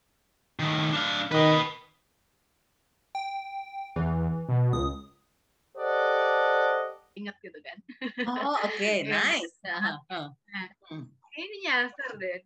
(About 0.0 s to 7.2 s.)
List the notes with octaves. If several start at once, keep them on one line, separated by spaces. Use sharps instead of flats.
A2 D#3
D4 F5
D#3 B4 D#5
G5
E2 E3
B2
C#2 D#6
G4 A4 C5 D5 D#5 F#5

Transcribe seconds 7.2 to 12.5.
ingat gitu kan. Oh, oke, Iya. nice. Nah, Hmm. ini nyasar deh.